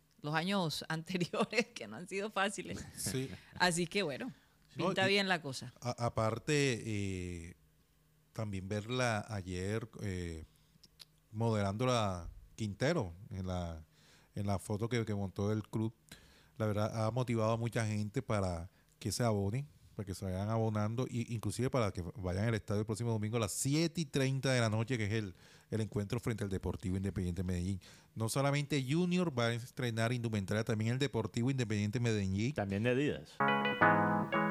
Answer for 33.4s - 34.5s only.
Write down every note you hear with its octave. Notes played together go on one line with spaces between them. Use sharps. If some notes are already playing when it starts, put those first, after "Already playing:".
Already playing: C#3 G#3 C#4
B4
B4
G#2 E3 G#3 B3
E3 G#3 C#5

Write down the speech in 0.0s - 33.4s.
los años anteriores que no han sido fáciles. Sí. Así que bueno, No, pinta bien la cosa. A- aparte, eh, también verla ayer eh, moderándola Quintero en la, en la foto que, que montó el club, la verdad ha motivado a mucha gente para que se abonen, para que se vayan abonando, y inclusive para que vayan al estadio el próximo domingo a las 7 y 30 de la noche, que es el, el encuentro frente al Deportivo Independiente Medellín. No solamente Junior va a estrenar indumentaria, también el Deportivo Independiente Medellín También de Adidas.